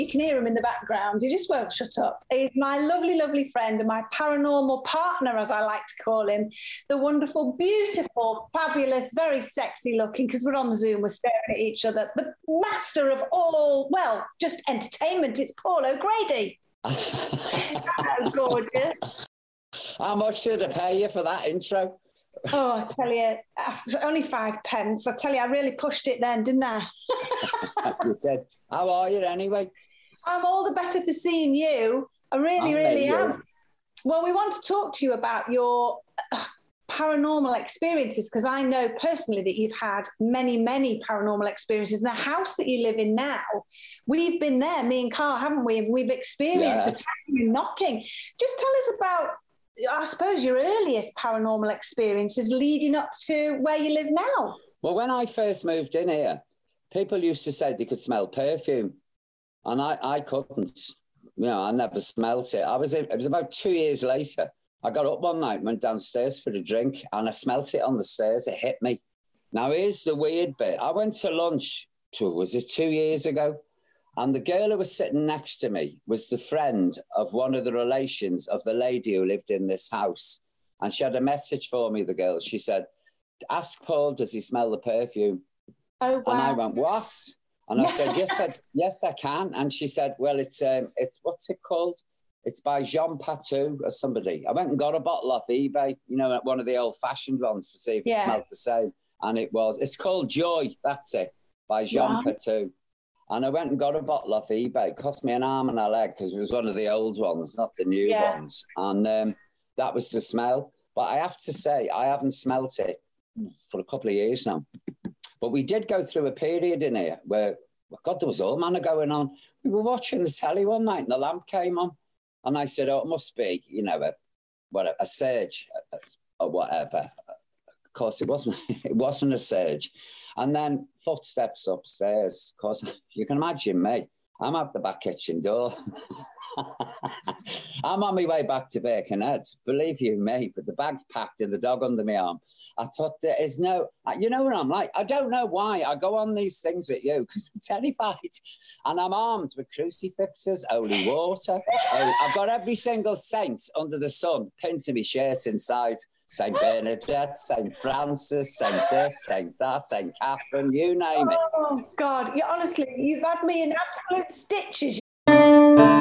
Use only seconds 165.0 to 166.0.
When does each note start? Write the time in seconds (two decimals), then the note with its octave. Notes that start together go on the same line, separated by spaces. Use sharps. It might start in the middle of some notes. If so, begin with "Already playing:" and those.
165.27 D4
165.77 D3 A3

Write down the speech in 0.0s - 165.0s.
You can hear him in the background. He just won't shut up. He's my lovely, lovely friend and my paranormal partner, as I like to call him. The wonderful, beautiful, fabulous, very sexy looking, because we're on Zoom, we're staring at each other. The master of all, well, just entertainment. It's Paul O'Grady. Hello, gorgeous. How much did I pay you for that intro? Oh, I tell you, only five pence. I tell you, I really pushed it then, didn't I? you did. How are you anyway? I'm all the better for seeing you. I really, I really you. am. Well, we want to talk to you about your uh, paranormal experiences because I know personally that you've had many, many paranormal experiences. And the house that you live in now, we've been there, me and Carl, haven't we? And we've experienced Yeah. the tapping and knocking. Just tell us about, I suppose, your earliest paranormal experiences leading up to where you live now. Well, when I first moved in here, people used to say they could smell perfume, and I, I couldn't. You know, I never smelt it. I was. It was about two years later. I got up one night, went downstairs for a drink, and I smelt it on the stairs. It hit me. Now here's the weird bit. I went to lunch. Two, was it two years ago? And the girl who was sitting next to me was the friend of one of the relations of the lady who lived in this house. And she had a message for me, the girl. She said, Ask Paul, does he smell the perfume? Oh, wow. And I went, What? And I said, Yes, I, yes, I can. And she said, Well, it's um, it's what's it called? It's by Jean Patou or somebody. I went and got a bottle off eBay, you know, one of the old fashioned ones to see if Yeah. it smelled the same. And it was. It's called Joy. That's it by Jean Wow. Patou. And I went and got a bottle off eBay. It cost me an arm and a leg because it was one of the old ones, not the new Yeah. ones. And um, that was the smell. But I have to say, I haven't smelt it for a couple of years now. But we did go through a period in here where, God, there was all manner going on. We were watching the telly one night and the lamp came on. And I said, oh, it must be, you know, a, what, a surge or whatever. Course, it wasn't. It wasn't a surge. And then footsteps upstairs. Of course, you can imagine me. I'm at the back kitchen door. I'm on my way back to Birkenhead. Believe you me, but the bag's packed and the dog under my arm. I thought there is no, you know what I'm like? I don't know why I go on these things with you because I'm terrified. And I'm armed with crucifixes, holy water. Oh, I've got every single saint under the sun pinned to my shirt inside. Saint Bernadette, Saint Francis, Saint this, Saint that, Saint Catherine, you name it. Oh God! You, honestly, you've had me in absolute stitches.